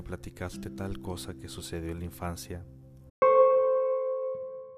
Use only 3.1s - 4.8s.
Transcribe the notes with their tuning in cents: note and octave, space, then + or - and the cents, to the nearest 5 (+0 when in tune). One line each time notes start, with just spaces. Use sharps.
A4 +0 C5 -5 C#6 -10